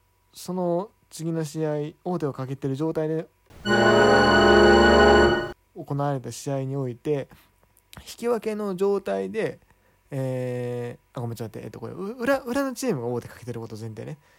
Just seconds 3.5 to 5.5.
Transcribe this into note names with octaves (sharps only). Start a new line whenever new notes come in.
D2 A#2 G#3 F#6